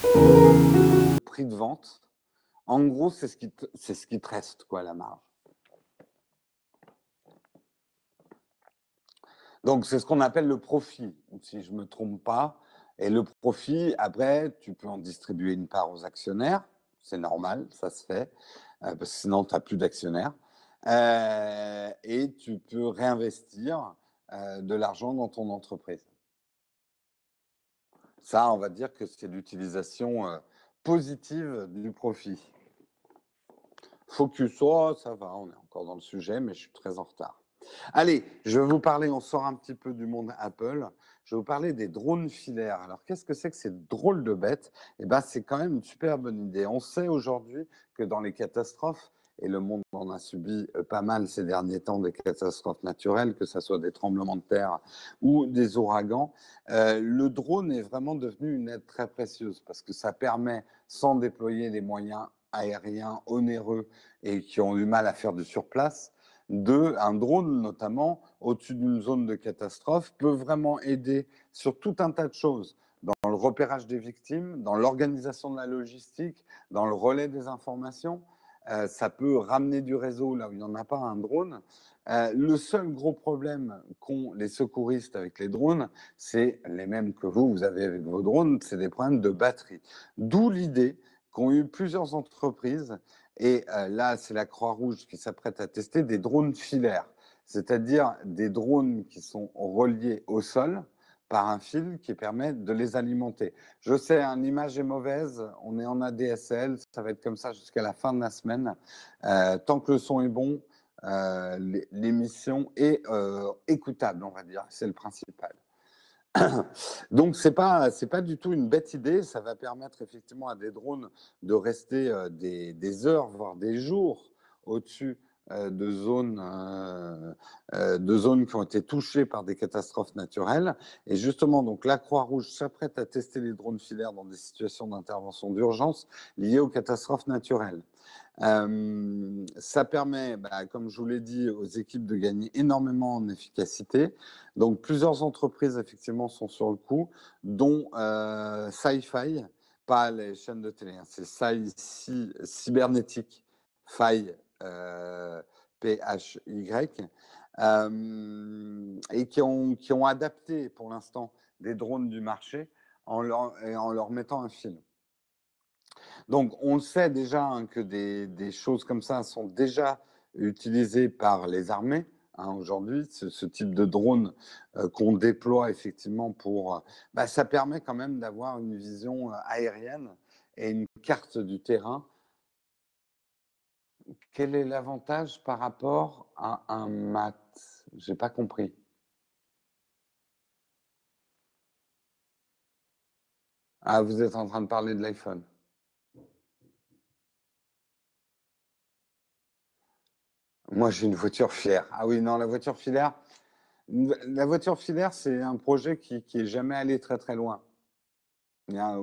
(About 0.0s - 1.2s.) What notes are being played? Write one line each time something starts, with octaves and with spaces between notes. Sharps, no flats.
B4
E2 C#3 E3 A#4
B4
A#4
G#4
F#4
F#4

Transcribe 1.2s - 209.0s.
prix de vente. En gros, c'est ce, qui c'est ce qui te reste, quoi, la marge. Donc, c'est ce qu'on appelle le profit, si je ne me trompe pas. Et le profit, après, tu peux en distribuer une part aux actionnaires. C'est normal, ça se fait, euh, parce que sinon, tu n'as plus d'actionnaires. Euh, et tu peux réinvestir euh, de l'argent dans ton entreprise. Ça, on va dire que c'est l'utilisation positive du profit. Focus, oh, ça va, on est encore dans le sujet, mais je suis très en retard. Allez, je vais vous parler, on sort un petit peu du monde Apple. Je vais vous parler des drones filaires. Alors, qu'est-ce que c'est que ces drôles de bêtes? Eh bien, c'est quand même une super bonne idée. On sait aujourd'hui que dans les catastrophes, et le monde en a subi euh, pas mal ces derniers temps des catastrophes naturelles, que ce soit des tremblements de terre ou des ouragans, euh, le drone est vraiment devenu une aide très précieuse parce que ça permet, sans déployer les moyens aériens onéreux et qui ont du mal à faire du surplace, de un drone notamment au-dessus d'une zone de catastrophe peut vraiment aider sur tout un tas de choses dans le repérage des victimes, dans l'organisation de la logistique, dans le relais des informations. Euh, ça peut ramener du réseau là où il n'y en a pas un drone. Euh, le seul gros problème qu'ont les secouristes avec les drones, c'est les mêmes que vous, vous avez avec vos drones, c'est des problèmes de batterie. D'où l'idée qu'ont eu plusieurs entreprises et euh, là, c'est la Croix-Rouge qui s'apprête à tester des drones filaires, c'est-à-dire des drones qui sont reliés au sol par un fil qui permet de les alimenter. Je sais, l'image est mauvaise, on est en ADSL, ça va être comme ça jusqu'à la fin de la semaine. Euh, tant que le son est bon, euh, l'émission est écoutable, on va dire, c'est le principal. Donc c'est pas c'est pas du tout une bête idée. Ça va permettre effectivement à des drones de rester euh, des, des heures voire des jours au-dessus de zones euh, de zones qui ont été touchées par des catastrophes naturelles. Et justement, donc la Croix-Rouge s'apprête à tester les drones filaires dans des situations d'intervention d'urgence liées aux catastrophes naturelles. Euh, ça permet, bah, comme je vous l'ai dit, aux équipes de gagner énormément en efficacité. Donc, plusieurs entreprises, effectivement, sont sur le coup, dont euh, Sci-Fi, pas les chaînes de télé, hein, c'est Sci Cybernétique, Fi, euh, P-H-Y, euh, et qui ont, qui ont adapté pour l'instant des drones du marché en leur, en leur mettant un film. Donc, on sait déjà hein, que des, choses comme ça sont déjà utilisées par les armées. Hein, aujourd'hui, ce, type de drone euh, qu'on déploie effectivement pour, bah, ça permet quand même d'avoir une vision aérienne et une carte du terrain. Quel est l'avantage par rapport à un mat? J'ai pas compris. Ah, vous êtes en train de parler de l'iPhone. Moi, j'ai une voiture filaire. Ah oui, non, la voiture filaire. La voiture filaire, c'est un projet qui, qui jamais allé très très loin. Au